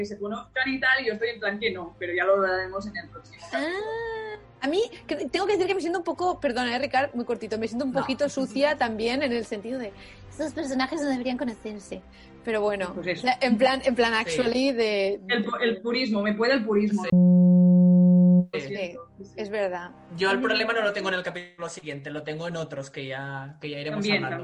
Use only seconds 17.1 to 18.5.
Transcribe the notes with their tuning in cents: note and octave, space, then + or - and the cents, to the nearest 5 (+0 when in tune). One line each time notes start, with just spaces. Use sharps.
F3 +45